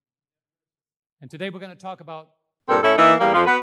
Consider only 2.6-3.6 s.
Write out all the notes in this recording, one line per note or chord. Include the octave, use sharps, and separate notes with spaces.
G2 A#2 C4 A4 A#4
A2 C#4 E4 A4
E3 A#3 D#4 E4
E2 G3 A#3
F2 F3
B3 F#4 B4